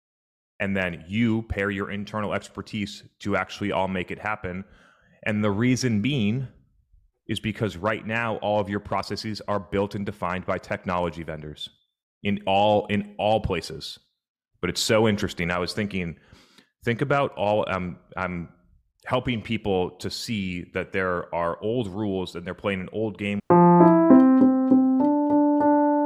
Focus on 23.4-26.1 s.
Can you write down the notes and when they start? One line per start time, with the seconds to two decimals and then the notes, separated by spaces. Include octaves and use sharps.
23.50 F3
23.80 E4
24.10 C4
24.41 C4
24.71 C4
25.00 D4
25.30 D4
25.60 D4